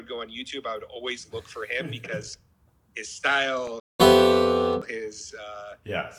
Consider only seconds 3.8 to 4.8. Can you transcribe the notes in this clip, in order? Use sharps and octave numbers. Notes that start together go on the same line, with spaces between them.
F2 B3 G4 E5